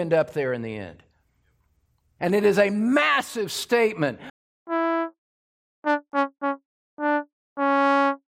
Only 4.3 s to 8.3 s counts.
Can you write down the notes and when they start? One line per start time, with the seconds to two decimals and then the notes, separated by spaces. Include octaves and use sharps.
4.70 E4
5.86 D4
6.14 C#4
6.43 C#4
7.00 D4
7.58 C#4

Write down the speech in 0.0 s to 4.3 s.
end up there in the end. And it is a massive statement